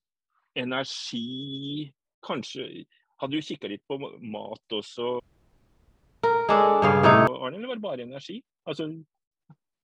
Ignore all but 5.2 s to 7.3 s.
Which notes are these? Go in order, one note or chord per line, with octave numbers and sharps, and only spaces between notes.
A#4
G#3 D4 A4
G2 C#3 F5
A2 C3 D#4 C#5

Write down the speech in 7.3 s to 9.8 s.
Arne, eller var det bare energi? Altså...